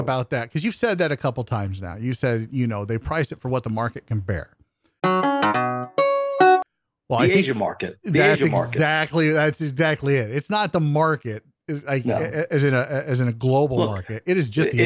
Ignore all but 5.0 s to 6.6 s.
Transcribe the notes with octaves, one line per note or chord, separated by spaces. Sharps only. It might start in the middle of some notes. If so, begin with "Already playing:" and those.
F#3
C#4
G#2
B2
C#5
F#4